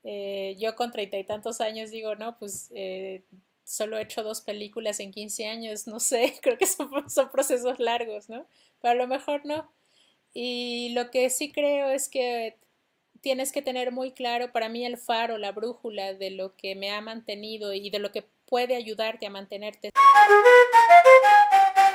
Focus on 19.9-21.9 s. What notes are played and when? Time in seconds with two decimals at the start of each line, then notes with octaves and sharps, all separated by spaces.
19.96 C#6
20.14 G#5
20.28 G#4
20.43 B4
20.72 A#5
20.88 F5
21.04 C5
21.22 G#5
21.51 G5
21.75 G5